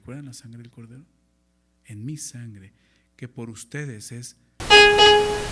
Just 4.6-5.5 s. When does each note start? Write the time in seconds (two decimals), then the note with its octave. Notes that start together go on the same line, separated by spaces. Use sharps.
4.71 G#4
4.98 G#4